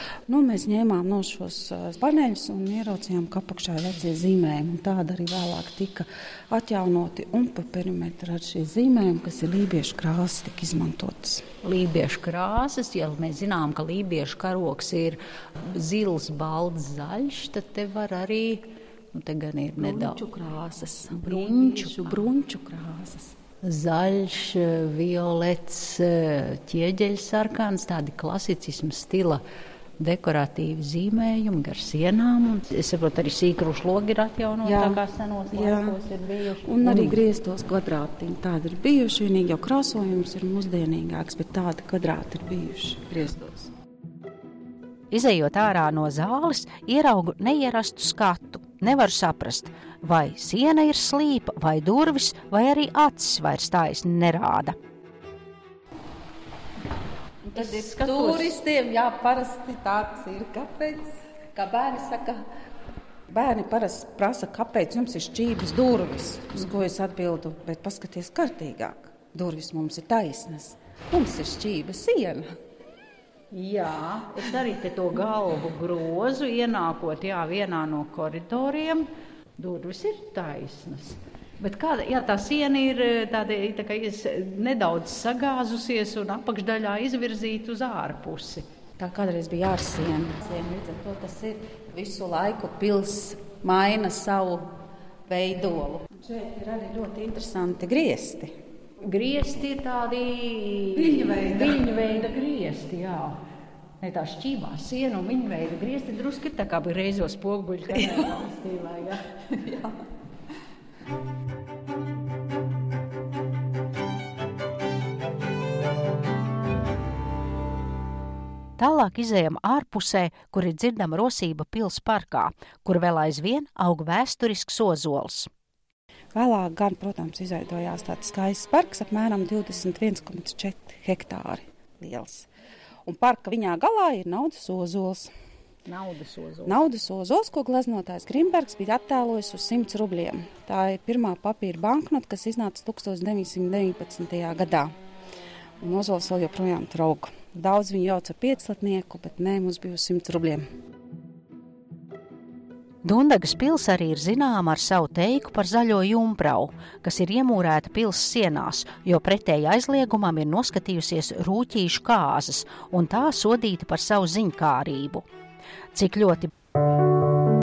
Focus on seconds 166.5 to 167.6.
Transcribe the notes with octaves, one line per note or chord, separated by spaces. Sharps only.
D3
F#4
D3
A3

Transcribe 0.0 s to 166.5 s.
Nu, mēs ņēmām no šos paneļus un ieraucījām, ka apakšā ir vecie zīmējumi. Tāda arī vēlāk tika atjaunoti, un pa perimetru ar šie zīmējumi, kas ir lībiešu krāsas, tika izmantotas. Lībiešu krāsas, ja mēs zinām, ka lībiešu karoks ir zils, balts, zaļš, tad te var arī, nu te gan ir nedaudz. Brunču krāsas, Brunču. brunču, krāsas. Zaļš, violets, ķieģeļsarkans, tādi klasicismu stila dekoratīvi zīmējumi gar sienām. Un, es saprotu, arī sīkrušu logi ir atjaunoti, Jā. tā kā senos laikos ir bijuši. Un arī grieztos kvadrātiņi. Tādi ir bijuši. Vienīgi jau krāsojums ir mūsdienīgāks, bet tādi kvadrāti ir bijuši grieztos. Izejot ārā no zāles, ieraugu neierastu skatu. Nevaru saprast, vai siena ir slīpa, vai durvis, vai arī acis vairs taisni nerāda. Tad ir skatos. turistiem, jā, parasti tāds ir. Kāpēc? Kā bērni saka, bērni parasti prasa, kāpēc jums ir šķības durvis. Uz ko es atbildu, bet paskaties kārtīgāk. durvis mums ir taisnas. Mums ir šķība siena. Jā, es arī te to galvu grozu, ienākot jā, vienā no koridoriem. Durvis ir taisnas. Bet kā, jā, tā siena ir tāda, tā kā, nedaudz sagāzusies un apakšdaļā izvirzīta uz ārpusi. Tā kādreiz bija ārsiena. Līdz ar to tas ir visu laiku pils maina savu veidolu. Šeit ir arī ļoti interesanti griesti. Griesti ir tādi viļņu veida, griesti. Jā. Ne tā šķībā siena un viņa veida griezti drusku tā kā bija reizos spoguļi. Jā. Stīlā, jā. jā. Tālāk izējām ārpusē, kur ir dzirdama rosība pils parkā, kur vēl aizvien aug vēsturisks ozols. Vēlāk, gan, protams, izveidojās tāds skaists parks, apmēram 21,4 hektāri liels. Un parka viņā galā ir naudas ozols. Naudas ozols. Naudas ozols, ko glaznotājs Grimbergs bija attēlojis uz 100 rubļiem. Tā ir pirmā papīra banknota, kas iznāca 1919. gadā. Un ozols vēl joprojām trauka. Daudz viņu jauca pieclatnieku, bet nē, mums bija 100 rubļiem. Dundagas pils arī ir zināma ar savu teiku par zaļo jumprau, kas ir iemūrēta pils sienās, jo pretēji aizliegumam ir noskatījusies rūtīšu kāzas un tā sodīta par savu ziņkārību. Cik ļoti